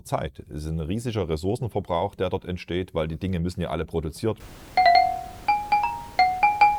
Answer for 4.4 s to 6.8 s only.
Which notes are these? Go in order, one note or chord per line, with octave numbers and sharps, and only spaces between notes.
F#5
F5
F#5
G#5
G#5
A#5
F#5
G#5
G#5